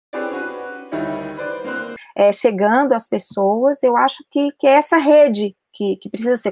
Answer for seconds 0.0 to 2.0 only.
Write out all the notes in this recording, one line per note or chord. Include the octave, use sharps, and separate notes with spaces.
C4 G4 G#4 B4 C#5 D5
C#4 F#4 B4
D2 D#3 G3 D#4 E4 C#5
B4 C5 D5
A#3 C4 C5 F#6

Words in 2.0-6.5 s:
é, chegando às pessoas, eu acho que, que é essa rede que, que precisa ser